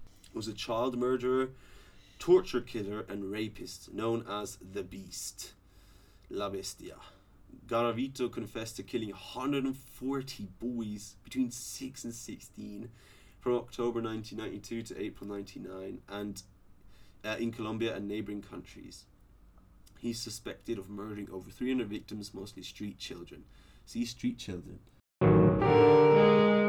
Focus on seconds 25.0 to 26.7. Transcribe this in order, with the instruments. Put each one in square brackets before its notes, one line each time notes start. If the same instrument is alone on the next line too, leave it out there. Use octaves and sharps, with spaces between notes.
[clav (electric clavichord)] A1 D#3 F#3
[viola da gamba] D3 A#4 [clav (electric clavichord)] G4
[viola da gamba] G#3